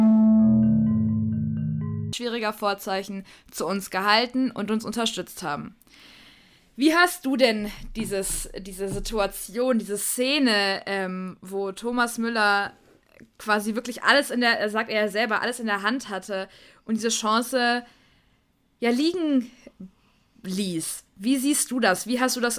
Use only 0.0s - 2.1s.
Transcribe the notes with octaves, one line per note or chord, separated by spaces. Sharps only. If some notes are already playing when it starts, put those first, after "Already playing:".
Already playing: A3
E2
B2
D#3
G#2
G#2
D#3
D#3
G#2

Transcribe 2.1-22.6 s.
schwieriger Vorzeichen zu uns gehalten und uns unterstützt haben. Wie hast du denn dieses, diese Situation, diese Szene, ähm, wo Thomas Müller quasi wirklich alles in der, sagt er selber, alles in der Hand hatte und diese Chance ja liegen ließ? Wie siehst du das? Wie hast du das